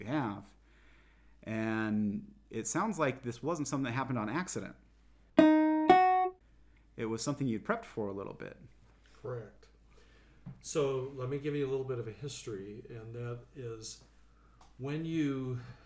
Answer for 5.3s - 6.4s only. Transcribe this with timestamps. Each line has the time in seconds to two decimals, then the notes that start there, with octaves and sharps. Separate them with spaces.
5.39 D#4
5.90 F#4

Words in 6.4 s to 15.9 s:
It was something you'd prepped for a little bit. Correct. So let me give you a little bit of a history, and that is when you,